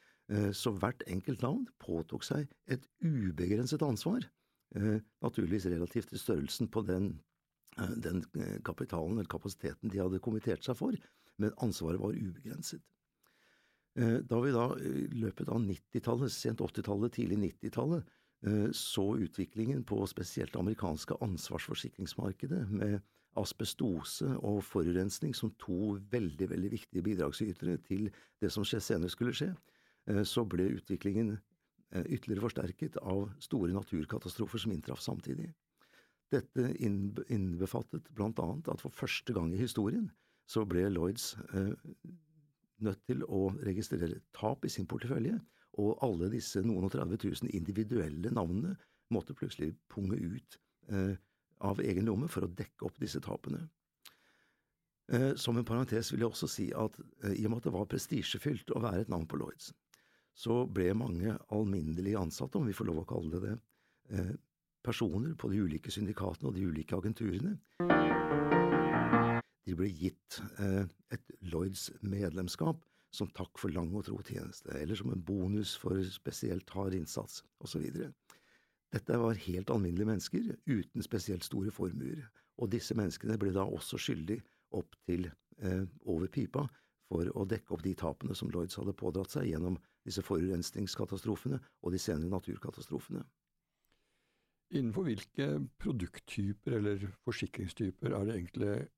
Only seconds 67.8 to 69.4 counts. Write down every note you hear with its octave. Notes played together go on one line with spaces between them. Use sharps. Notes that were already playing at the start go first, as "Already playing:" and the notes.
Already playing: F3
D#2 D5
D#2 A#4
D3
F3 A#4
D#2
A#1
A#2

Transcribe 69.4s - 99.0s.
de ble gitt eh, et Lloyds medlemskap som takk for lang og tro tjeneste, eller som en bonus for spesielt hard innsats, osv. Dette var helt alminnelige mennesker uten spesielt store formuer, og disse menneskene ble da også skyldig opp til eh, over pipa for å dekke opp de tapene som Lloyds hadde pådratt seg gjennom disse forurensningskatastrofene og de senere naturkatastrofene. Innenfor hvilke produkttyper eller forsikringstyper er det egentlig